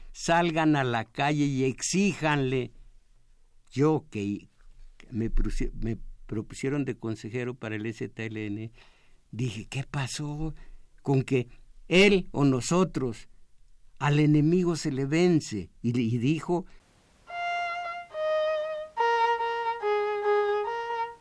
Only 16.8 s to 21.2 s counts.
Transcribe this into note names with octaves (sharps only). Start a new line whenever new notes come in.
F5
D#5
A#4
A#4
G#4
G#4
A#4